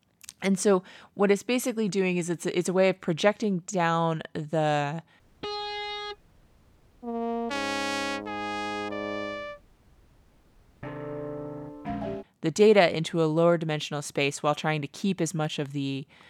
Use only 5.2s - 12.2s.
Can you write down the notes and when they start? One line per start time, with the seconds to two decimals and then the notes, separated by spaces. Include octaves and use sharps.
5.44 G#4
7.03 A#3
7.51 G#2 C#4
8.27 G#4
8.91 D5
10.83 C3 D#3 D4 A4 C5
11.85 A#1 D#3 G#3 C#4 F5
12.01 G4 D5 E5 G#5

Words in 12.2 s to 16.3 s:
the data into a lower dimensional space while trying to keep as much of the